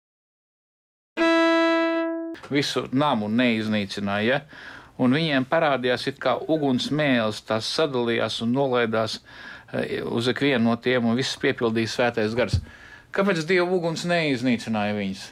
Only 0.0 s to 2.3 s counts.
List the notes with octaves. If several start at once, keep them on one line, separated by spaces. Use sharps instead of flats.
E4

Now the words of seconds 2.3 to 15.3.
visu namu un neiznīcināja, ja, un viņiem parādījās it kā uguns mēls, tās sadalījās un nolaidās, uh, uz ikvienu no tiem, un viss piepildīja svētais gars. Kāpēc Dieva uguns neiznīcināja viņus?